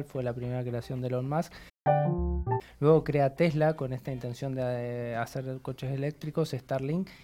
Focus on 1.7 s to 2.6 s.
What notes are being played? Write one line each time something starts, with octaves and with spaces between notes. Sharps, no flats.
D3 D5 F#5 G5
F3
C#2
A#2 G4 A5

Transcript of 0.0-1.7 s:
fue la primera creación de Elon Musk.